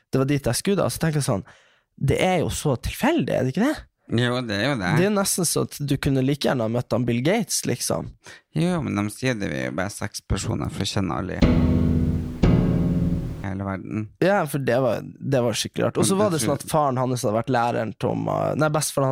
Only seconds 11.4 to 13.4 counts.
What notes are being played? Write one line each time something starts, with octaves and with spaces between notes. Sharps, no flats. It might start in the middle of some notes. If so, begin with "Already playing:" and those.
G1 E2 B2 D#3
D#1 F2 B2 D#3